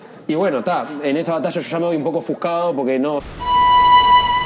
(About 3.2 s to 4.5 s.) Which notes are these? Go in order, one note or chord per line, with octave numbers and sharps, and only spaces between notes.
B5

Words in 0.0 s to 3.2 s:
Y bueno, está, en esa batalla yo ya me voy un poco ofuscado porque no